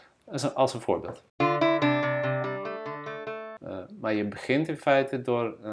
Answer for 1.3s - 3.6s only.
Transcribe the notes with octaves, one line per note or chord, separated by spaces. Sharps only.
D3 F4
D3 E4
C3 D4
C3
C3
G3
A3
D3
A3
A3